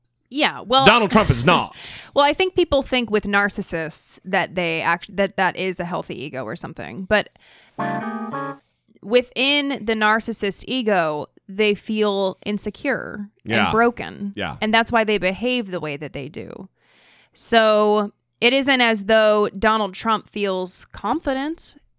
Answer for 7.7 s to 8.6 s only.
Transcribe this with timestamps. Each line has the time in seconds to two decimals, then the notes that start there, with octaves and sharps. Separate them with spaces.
7.78 C#3 G3 A3 D4 D#4 F4
8.00 A3 A#3 G4 G#4
8.32 D3 C#4 G#4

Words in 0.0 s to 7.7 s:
Yeah, well, Donald Trump is not. Well, I think people think with narcissists that they act that that is a healthy ego or something. But